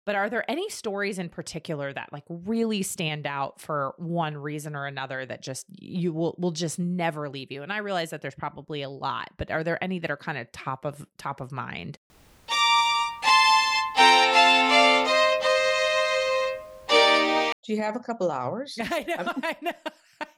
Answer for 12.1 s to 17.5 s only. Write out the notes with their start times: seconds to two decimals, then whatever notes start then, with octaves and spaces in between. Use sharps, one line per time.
12.50 A#5 D6
13.23 A5 C6
13.96 C4 F4 A4 G5 A#5
14.33 F5 A5
14.69 D5 F5
15.06 C5 D#5
15.42 C5 D#5
16.89 A#3 D#4 G4 A#4 D5